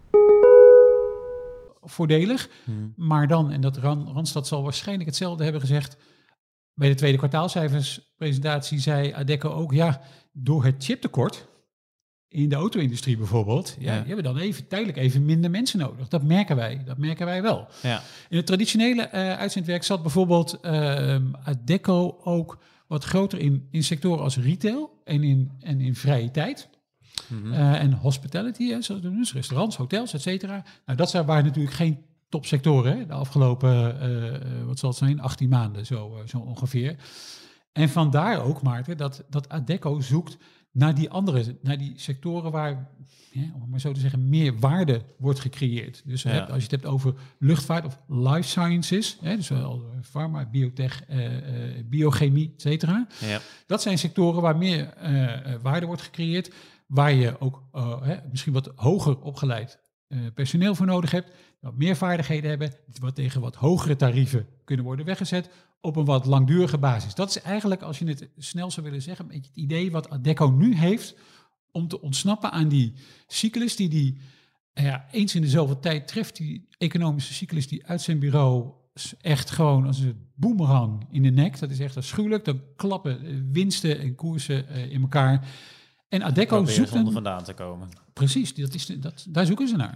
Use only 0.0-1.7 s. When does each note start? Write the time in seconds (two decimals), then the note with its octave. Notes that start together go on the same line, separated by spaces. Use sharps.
0.14 G#4
0.29 G#4
0.43 B4